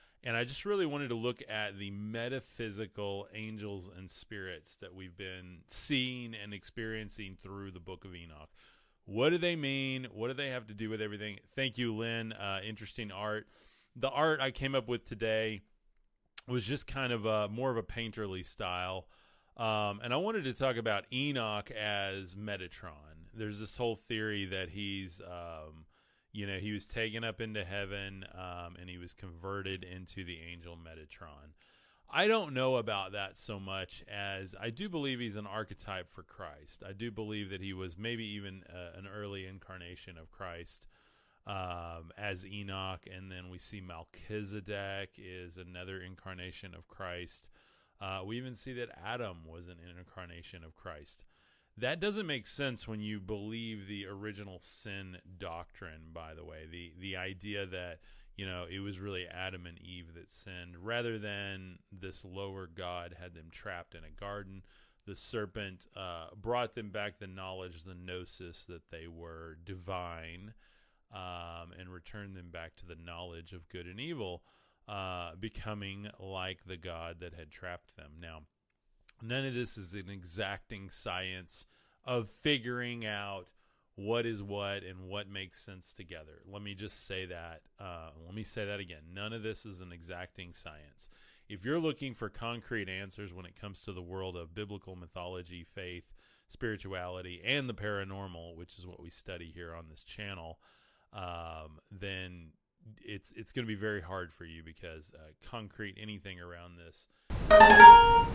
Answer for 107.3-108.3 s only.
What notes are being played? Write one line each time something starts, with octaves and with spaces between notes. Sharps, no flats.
D#5
A5
G#5
A#4